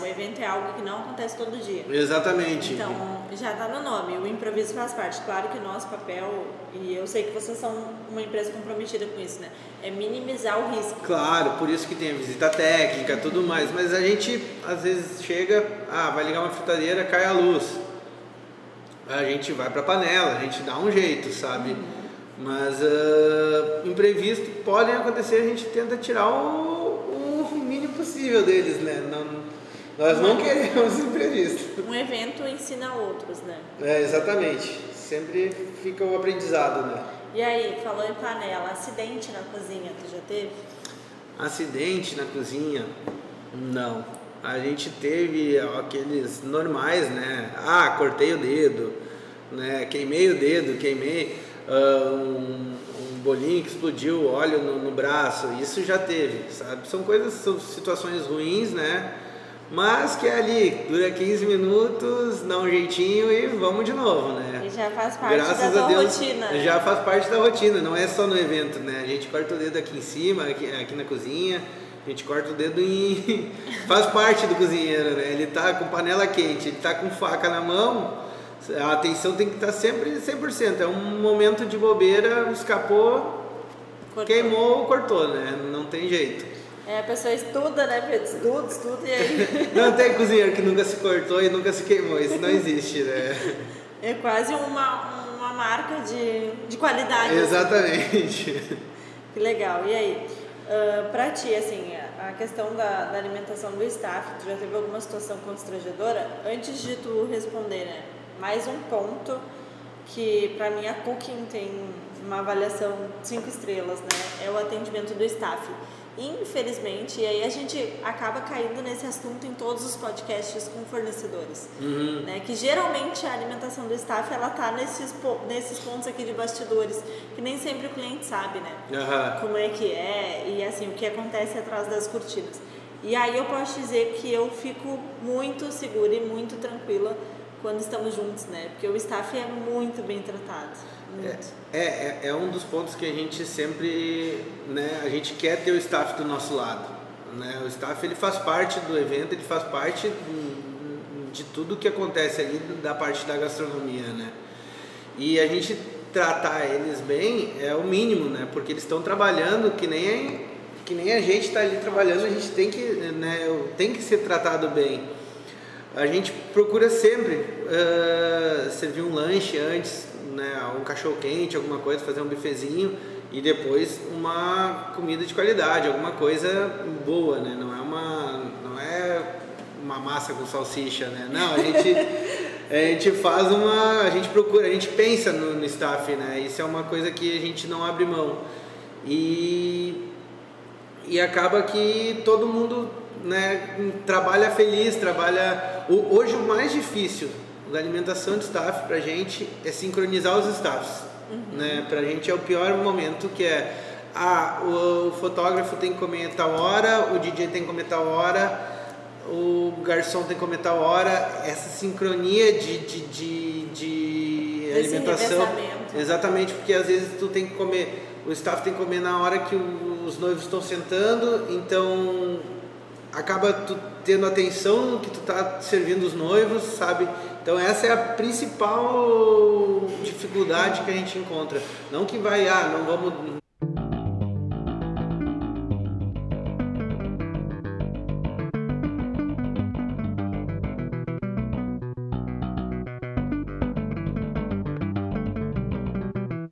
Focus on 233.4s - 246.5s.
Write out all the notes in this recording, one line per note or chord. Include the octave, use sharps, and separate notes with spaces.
D3 E3
A1
A1
G2
G2
D3
A1
A1
A1 E3
A1 E3
A1
A1 D4
A1
A1
G2
A1
G2
G1
G1
G1
G1 B3
G1
A3
G1
G1 G3
G2 E3
G1
G2
G2
G1
G1
G1
G1
D3 E3
D3 A3
G1 B3
G1 D4
G1 B3
G1
D4
G1
B3
G1
G2 B3
G1 B3
G1
A3
G2
G2 G3
G1 D3
G2 E3
G1 D3
B2 E3
B2 E3
B2 E3
B2 G3
B1 A3
B1
B3
B2
B2
B2
B1
B2
B1
B1
B2
B2
B2
G1 B3
G1 D4
G2
G1 B3
G1 A3
D3
E3
G1
G1 A3
G1 A3
G2 G3
G2 D3
G2 E3
G2 G3
G1 A3
G1
A3
D3
B1 G3
B1 G3
B1
G3
B2
B2 G3
E3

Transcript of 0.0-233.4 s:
O evento é algo que não acontece todo dia. Exatamente. Então, já está no nome, o improviso faz parte. Claro que o nosso papel, e eu sei que vocês são uma empresa comprometida com isso, né? É minimizar o risco. Claro, por isso que tem a visita técnica, tudo mais. Mas a gente, às vezes, chega, ah, vai ligar uma fritadeira, cai a luz. A gente vai para a panela, a gente dá um jeito, sabe? Uhum. Mas uh, imprevistos podem acontecer, a gente tenta tirar o, o mínimo possível deles, né? Não, nós não queremos imprevisto. Um evento ensina outros, né? É, exatamente. Sempre fica o aprendizado, né? E aí, falou em panela, acidente na cozinha, tu já teve? Acidente na cozinha? Não. A gente teve aqueles normais, né? Ah, cortei o dedo, né? Queimei o dedo, queimei uh, um, um, bolinho que explodiu, óleo no, no, braço, isso já teve, sabe? São coisas, são situações ruins, né? Mas que é ali, dura 15 minutos, dá um jeitinho e vamos de novo, né? E já faz parte Graças da a Deus, rotina. Né? Já faz parte da rotina, não é só no evento, né? A gente corta o dedo aqui em cima, aqui, aqui na cozinha, a gente corta o dedo e faz parte do cozinheiro, né? Ele tá com panela quente, ele tá com faca na mão, a atenção tem que estar sempre 100%. É um momento de bobeira, escapou, cortou. queimou, cortou, né? Não tem jeito. É, a pessoa estuda, né, Pedro? Estuda, estuda e aí. não tem cozinheiro que nunca se cortou e nunca se queimou, isso não existe, né? É quase uma, uma marca de, de qualidade. Exatamente. Assim. Que legal. E aí? Uh, pra ti, assim, a questão da, da alimentação do staff, tu já teve alguma situação constrangedora? Antes de tu responder, né? Mais um ponto que para mim a Cooking tem uma avaliação cinco estrelas, né? É o atendimento do staff. Infelizmente, e aí a gente acaba caindo nesse assunto em todos os podcasts com fornecedores, uhum. né? Que geralmente a alimentação do staff ela tá nesses nesses pontos aqui de bastidores que nem sempre o cliente sabe, né? Uhum. Como é que é e assim o que acontece atrás das cortinas. E aí eu posso dizer que eu fico muito segura e muito tranquila quando estamos juntos, né? Porque o staff é muito bem tratado. Muito. É, é, é, um dos pontos que a gente sempre, né? A gente quer ter o staff do nosso lado, né? O staff ele faz parte do evento, ele faz parte de tudo que acontece ali da parte da gastronomia, né? E a gente tratar eles bem é o mínimo, né? Porque eles estão trabalhando que nem que nem a gente está ali trabalhando, a gente tem que, né? Tem que ser tratado bem a gente procura sempre uh, servir um lanche antes, né, um cachorro quente, alguma coisa, fazer um bifezinho e depois uma comida de qualidade, alguma coisa boa, né? Não é uma, não é uma massa com salsicha, né? Não, a gente a gente faz uma, a gente procura, a gente pensa no, no staff, né? Isso é uma coisa que a gente não abre mão e e acaba que todo mundo né, trabalha feliz, trabalha. Hoje o mais difícil da alimentação de staff para a gente é sincronizar os staffs. Uhum. Né? Para a gente é o pior momento que é ah, o fotógrafo tem que comer tal hora, o DJ tem que comer tal hora, o garçom tem que comer tal hora, essa sincronia de, de, de, de alimentação. Exatamente, porque às vezes tu tem que comer, o staff tem que comer na hora que os noivos estão sentando, então acaba tu tendo atenção que tu tá servindo os noivos, sabe? Então essa é a principal dificuldade que a gente encontra. Não que vai, ah, não vamos